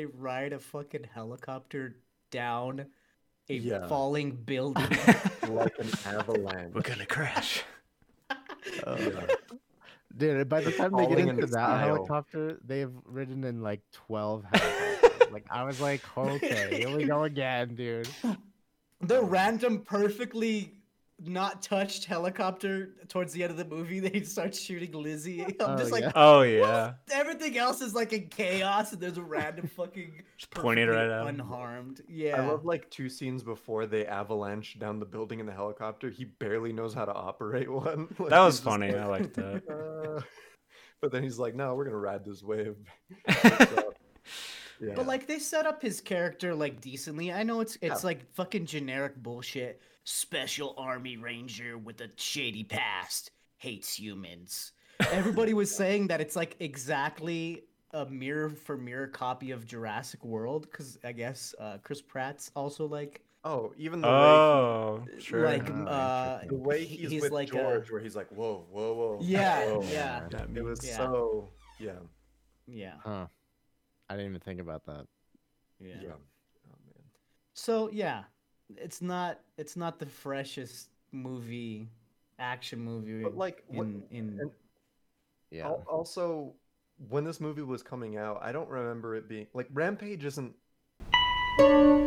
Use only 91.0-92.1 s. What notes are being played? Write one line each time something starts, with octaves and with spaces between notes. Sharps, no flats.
B5
D4 C#5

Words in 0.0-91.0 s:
ride a fucking helicopter down a Yeah. falling building. like an avalanche. We're gonna crash. Yeah. Dude, by the time they get Falling in into that style. helicopter, they've ridden in like twelve helicopters. like I was like, okay, here we go again, dude. the random, perfectly not touched helicopter towards the end of the movie, they start shooting Lizzie. I'm Oh, just like, yeah. Oh yeah. everything else is like in chaos, and there's a random fucking Just point it right at 'em. unharmed. Yeah, I love like two scenes before they avalanche down the building in the helicopter. He barely knows how to operate one. Like, That was funny. like, I liked that. "Uh," but then he's like, "No, we're gonna ride this wave." Yeah. But like they set up his character like decently. I know it's it's Yeah. like fucking generic bullshit. Special army ranger with a shady past hates humans. Everybody was saying that it's like exactly a mirror for mirror copy of Jurassic World because I guess uh, Chris Pratt's also like oh, even the Oh, he- sure. like Oh, uh the way he's, he's with like a- George, where he's like, "Whoa, whoa, whoa." Yeah, whoa." yeah. That It was Yeah. so yeah, yeah Huh. I didn't even think about that. yeah. yeah. Oh man. So yeah, it's not it's not the freshest movie action movie But like, what, in in Yeah. Also, when this movie was coming out, I don't remember it being like Rampage isn't